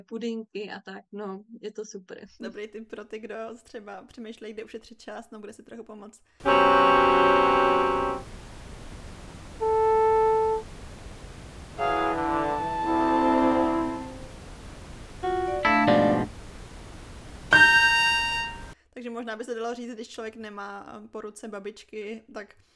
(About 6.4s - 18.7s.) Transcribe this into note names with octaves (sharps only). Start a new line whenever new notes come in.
B2 F#3 C4 C#4 G4
A4
E3 F#3 G#4 F5
D3 A5
D2 C4 E4
F4 F#4
D5
A3 D4 E4 F5 A5
G#2 B2 F3 D5
A#5 G6